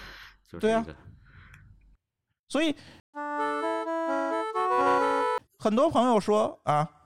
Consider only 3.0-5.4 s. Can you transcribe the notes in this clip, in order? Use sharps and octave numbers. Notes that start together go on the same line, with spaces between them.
D4
A4
E4
E4
C#4
A4
F#4 A4
B4
C#4
B4
A4